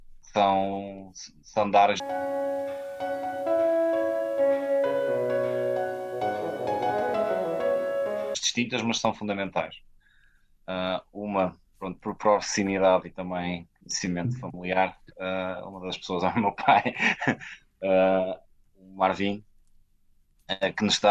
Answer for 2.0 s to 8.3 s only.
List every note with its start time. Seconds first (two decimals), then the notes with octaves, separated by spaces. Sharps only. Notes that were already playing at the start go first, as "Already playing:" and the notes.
Already playing: C#4 C#5 G#5
2.09 F#5
3.00 C#4 F#5
3.23 F#5
3.46 E4 E5
3.93 C#5
4.38 C#4 C#5
4.61 C#4
4.84 C#3 B4
5.07 B2
5.30 C#5
5.76 F#5
6.12 B2
6.21 G#2 F#5
6.42 E3
6.50 C#3
6.59 B2
6.67 G#2 G#5
6.80 B2 F#5
6.91 G#3
6.98 B3 F#5
7.13 G#3 E5
7.29 F#3
7.44 E3
7.59 B3 C#5
8.06 G#3 C#5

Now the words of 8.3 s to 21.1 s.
distintas, mas são fundamentais. Uh, uma, pronto, por proximidade e também conhecimento familiar, uh, uma das pessoas é o meu pai, uh, o Marvin, que nos está